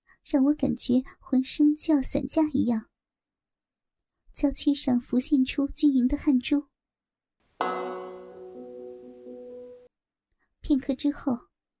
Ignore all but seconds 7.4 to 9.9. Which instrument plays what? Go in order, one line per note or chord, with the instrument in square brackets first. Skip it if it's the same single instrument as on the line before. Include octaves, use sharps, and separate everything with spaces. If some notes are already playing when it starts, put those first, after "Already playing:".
[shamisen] F#3 [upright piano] B3
[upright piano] B3
B4
F#4
B3
F#4
B3
B3
B4